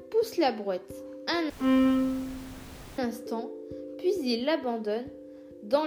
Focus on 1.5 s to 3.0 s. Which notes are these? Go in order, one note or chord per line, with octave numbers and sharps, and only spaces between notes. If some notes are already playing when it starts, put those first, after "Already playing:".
C4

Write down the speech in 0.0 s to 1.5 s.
pousse la boîte un